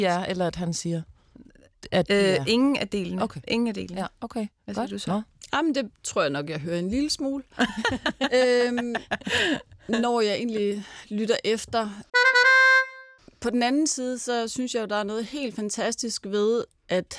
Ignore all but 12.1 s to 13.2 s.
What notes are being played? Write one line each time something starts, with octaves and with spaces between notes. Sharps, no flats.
B4
C5
B4
C5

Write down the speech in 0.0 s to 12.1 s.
de er, eller at han siger? At de øh, er. Ingen af delene. Okay. Ingen af delene. Ja, okay. Hvad siger du så? Nå. Jamen, det tror jeg nok, jeg hører en lille smule. øhm, når jeg egentlig lytter efter.